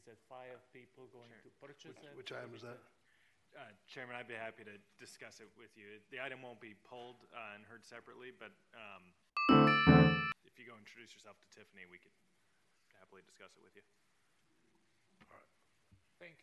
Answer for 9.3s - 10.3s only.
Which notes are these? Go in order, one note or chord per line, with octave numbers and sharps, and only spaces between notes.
D6
D3 A3 C4 E4 E6
A6 D7
E2 D3 A3 C4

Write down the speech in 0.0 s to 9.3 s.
that fire people going to purchase it? Which item is that? Uh, Chairman, I'd be happy to discuss it with you. The item won't be pulled uh, and heard separately, but um,